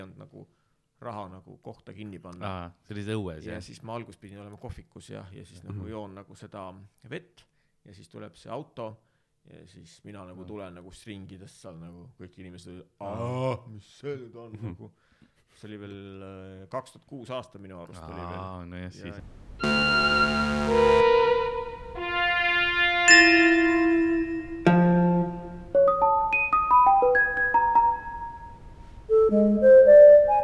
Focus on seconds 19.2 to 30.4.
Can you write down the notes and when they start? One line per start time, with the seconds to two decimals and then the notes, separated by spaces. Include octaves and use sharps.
19.64 D2 F6
20.68 A#4 B4
21.97 F4
23.08 E4 A6 A#6 E7
24.67 F3
25.75 C#5
25.88 D#6
26.02 A5
26.33 D#7
26.53 D#6
26.71 B5
26.86 G5
27.02 B4
27.15 G#6
27.37 G#6
27.54 A#5
27.75 A#5
29.09 A4
29.30 G#3
29.61 C5
29.86 D5
30.28 G#5